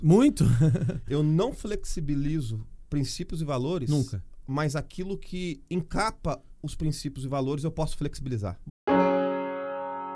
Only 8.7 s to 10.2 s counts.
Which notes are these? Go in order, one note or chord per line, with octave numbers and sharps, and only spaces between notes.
F#3 C#4 G#4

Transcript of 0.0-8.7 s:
Muito? eu não flexibilizo princípios e valores. Nunca. Mas aquilo que encapa os princípios e valores eu posso flexibilizar.